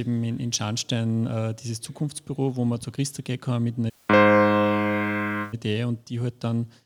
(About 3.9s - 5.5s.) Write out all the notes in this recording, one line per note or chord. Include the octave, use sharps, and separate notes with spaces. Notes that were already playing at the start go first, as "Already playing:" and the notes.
G#2 C5